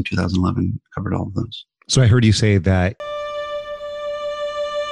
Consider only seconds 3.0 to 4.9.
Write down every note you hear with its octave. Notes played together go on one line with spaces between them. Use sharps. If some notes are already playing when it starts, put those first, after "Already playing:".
Already playing: D5
D5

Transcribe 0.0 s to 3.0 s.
in 2011 covered all of those. So I heard you say that